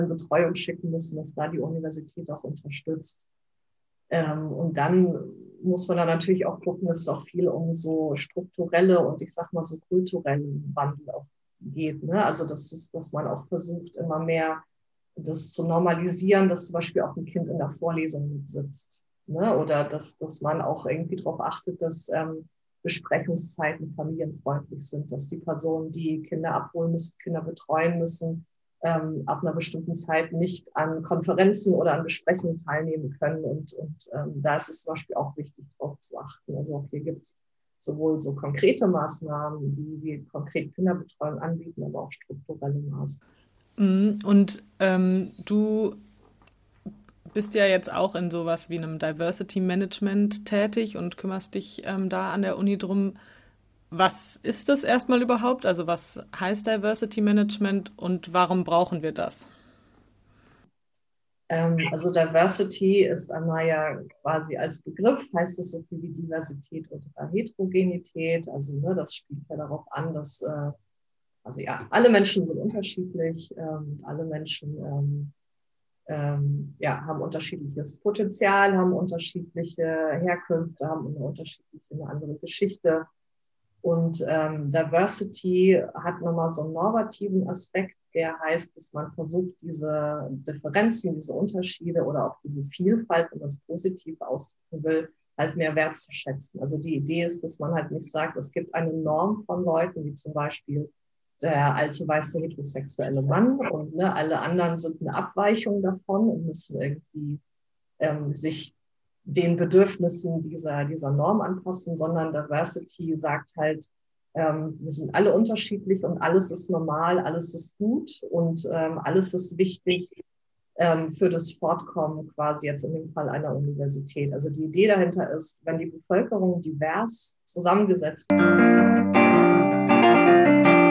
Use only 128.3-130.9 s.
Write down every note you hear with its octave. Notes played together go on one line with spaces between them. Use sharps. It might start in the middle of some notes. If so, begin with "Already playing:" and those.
Already playing: G2 D4
F3
A#3
G2
G2
A#2 D4 G4
F3
C2
C2
A#2 D4 G4
F4 A#4
F3
D4 G4
C2 C4 F4
C2 D4
F3 D4 G4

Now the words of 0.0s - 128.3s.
in Betreuung schicken müssen, dass da die Universität auch unterstützt. Ähm, und dann muss man da natürlich auch gucken, dass es auch viel um so strukturelle und ich sag mal so kulturellen Wandel auch geht. Ne? Also das ist, dass man auch versucht, immer mehr das zu normalisieren, dass zum Beispiel auch ein Kind in der Vorlesung mitsitzt. Ne? Oder dass, dass man auch irgendwie darauf achtet, dass ähm, Besprechungszeiten familienfreundlich sind, dass die Personen, die Kinder abholen müssen, Kinder betreuen müssen, ähm, ab einer bestimmten Zeit nicht an Konferenzen oder an Besprechungen teilnehmen können. Und, und ähm, da ist es zum Beispiel auch wichtig, darauf zu achten. Also auch hier gibt es sowohl so konkrete Maßnahmen, wie wir konkret Kinderbetreuung anbieten, aber auch strukturelle Maßnahmen. Mhm. Und ähm, du bist ja jetzt auch in sowas wie einem Diversity Management tätig und kümmerst dich ähm, da an der Uni drum. Was ist das erstmal überhaupt? Also was heißt Diversity Management und warum brauchen wir das? Ähm, also Diversity ist einmal ja quasi als Begriff, heißt es so viel wie Diversität oder Heterogenität. Also ne, das spielt ja darauf an, dass äh, also ja, alle Menschen sind unterschiedlich, ähm, alle Menschen ähm, ähm, ja, haben unterschiedliches Potenzial, haben unterschiedliche Herkünfte, haben eine unterschiedliche, eine andere Geschichte. Und ähm, Diversity hat nochmal so einen normativen Aspekt, der heißt, dass man versucht, diese Differenzen, diese Unterschiede oder auch diese Vielfalt, wenn man es positiv ausdrücken will, halt mehr wertzuschätzen. Also die Idee ist, dass man halt nicht sagt, es gibt eine Norm von Leuten, wie zum Beispiel der alte weiße heterosexuelle Mann und ne, alle anderen sind eine Abweichung davon und müssen irgendwie ähm, sich den Bedürfnissen dieser, dieser Norm anpassen, sondern Diversity sagt halt, ähm, wir sind alle unterschiedlich und alles ist normal, alles ist gut und ähm, alles ist wichtig ähm, für das Fortkommen quasi jetzt in dem Fall einer Universität. Also die Idee dahinter ist, wenn die Bevölkerung divers zusammengesetzt